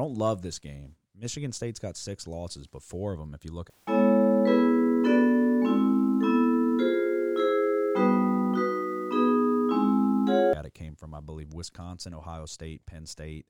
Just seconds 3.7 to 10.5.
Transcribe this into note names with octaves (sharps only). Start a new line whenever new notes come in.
G#3 B3 E4 A4 C#5
B3 E4 G#4 B4
B3 D4 F#4 A4 D5
G#3 C4 E4
B3 E4 A4
F4 G#4 C5
E4 G#4 C5
G3 B3 D#4 F#4 B4
D#4 F#4 B4
B3 D#4 G#4
G#3 C4 E4
F4 G#4 C#5 F#5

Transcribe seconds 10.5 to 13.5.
at it, came from I believe Wisconsin, Ohio State, Penn State,